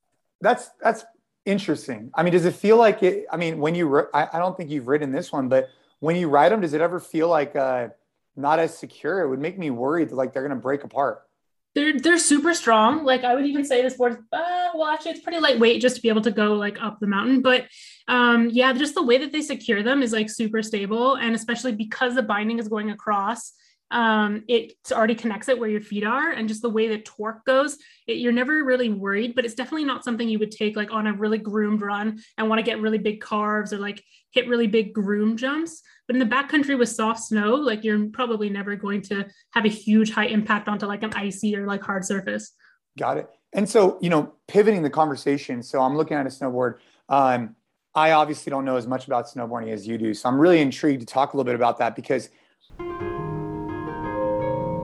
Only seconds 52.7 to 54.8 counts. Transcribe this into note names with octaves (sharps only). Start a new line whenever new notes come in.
F4
G4
G2 F4 G#4
D#3
G2
A#3
G2 F4 G#4
D#3 G4 A#4
G2 G#4 C5
A#3
C3 A#4 C#5
F3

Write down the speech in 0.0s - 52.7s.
that's that's interesting. I mean, does it feel like it? I mean, when you, I, I don't think you've ridden this one, but when you ride them, does it ever feel like uh, not as secure? It would make me worried that like they're going to break apart. They're they're super strong. Like I would even say this board. Uh, well, actually, it's pretty lightweight just to be able to go like up the mountain. But um, yeah, just the way that they secure them is like super stable, and especially because the binding is going across um, it already connects it where your feet are and just the way the torque goes it, you're never really worried but it's definitely not something you would take like on a really groomed run and want to get really big carves or like hit really big groom jumps. But in the backcountry with soft snow like you're probably never going to have a huge high impact onto like an icy or like hard surface. Got it. And so you know pivoting the conversation so i'm looking at a snowboard. Um, i obviously don't know as much about snowboarding as you do so i'm really intrigued to talk a little bit about that because